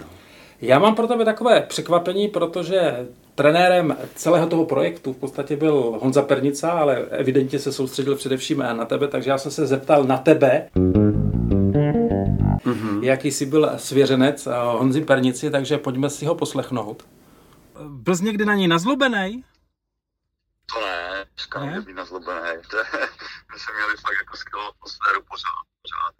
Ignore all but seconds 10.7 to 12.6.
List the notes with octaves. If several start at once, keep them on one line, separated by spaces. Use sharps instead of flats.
F#2
G#2
G1
A#1
G2
D3
A#3
G2
G1
G1